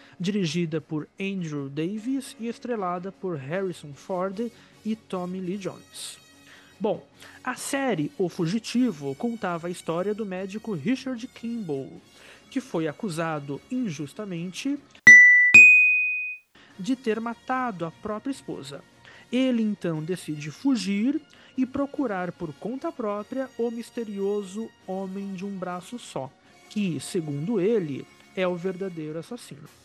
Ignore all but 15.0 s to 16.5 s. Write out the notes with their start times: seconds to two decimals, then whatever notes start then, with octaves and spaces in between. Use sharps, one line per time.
15.07 B6
15.54 D#7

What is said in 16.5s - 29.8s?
de ter matado a própria esposa. Ele então decide fugir e procurar por conta própria o misterioso Homem de um Braço Só, que, segundo ele, é o verdadeiro assassino.